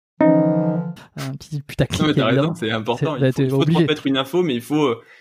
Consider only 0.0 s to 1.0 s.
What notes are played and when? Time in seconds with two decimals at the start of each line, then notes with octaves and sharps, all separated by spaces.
0.21 D3 E3 F3 C#4 D#4